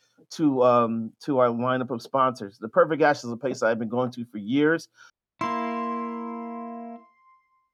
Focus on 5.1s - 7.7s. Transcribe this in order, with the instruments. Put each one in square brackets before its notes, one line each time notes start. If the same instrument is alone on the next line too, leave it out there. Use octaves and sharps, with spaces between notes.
[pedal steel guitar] A#3 E4 [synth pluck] C6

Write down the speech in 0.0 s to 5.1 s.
to um, to our lineup of sponsors. The Perfect Ash is a place I've been going to for years.